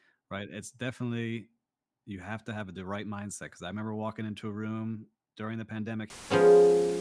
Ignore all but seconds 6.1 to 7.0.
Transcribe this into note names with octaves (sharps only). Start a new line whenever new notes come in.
F3 G#3 B3 C#4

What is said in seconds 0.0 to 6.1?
right, it's definitely you have to have the right mindset. Because I remember walking into a room during the pandemic